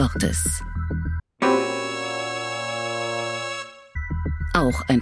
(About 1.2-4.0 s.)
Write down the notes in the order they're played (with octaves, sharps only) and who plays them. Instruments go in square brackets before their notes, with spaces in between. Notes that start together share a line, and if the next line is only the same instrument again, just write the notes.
[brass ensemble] A#2 [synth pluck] C4 G4 [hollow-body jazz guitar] C#4 F#4 B4 [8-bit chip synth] C#5 E6